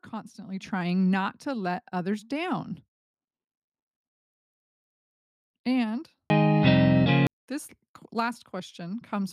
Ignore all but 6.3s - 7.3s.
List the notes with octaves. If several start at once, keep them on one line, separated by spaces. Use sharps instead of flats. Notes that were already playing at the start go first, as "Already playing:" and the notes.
Already playing: D#3 G#3 D#4 G#4
F2 C3 G3 C4 D#4
C#3 F3 A#3 C#4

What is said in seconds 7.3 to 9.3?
this last question comes